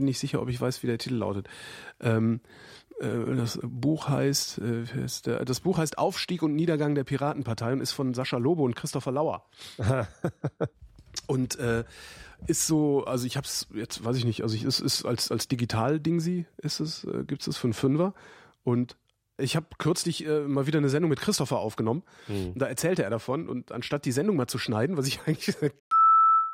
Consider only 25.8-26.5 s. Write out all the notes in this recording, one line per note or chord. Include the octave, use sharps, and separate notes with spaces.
E6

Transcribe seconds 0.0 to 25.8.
nicht sicher, ob ich weiß, wie der Titel lautet. Ähm, äh, das Buch heißt, äh, das Buch heißt Aufstieg und Niedergang der Piratenpartei und ist von Sascha Lobo und Christopher Lauer. und äh, ist so, also ich hab's jetzt, weiß ich nicht, also ich, es ist als als Digital-Ding sie ist es, äh, gibt's es für einen Fünfer und ich habe kürzlich äh, mal wieder eine Sendung mit Christopher aufgenommen. Da erzählte er davon und anstatt die Sendung mal zu schneiden, was ich eigentlich seit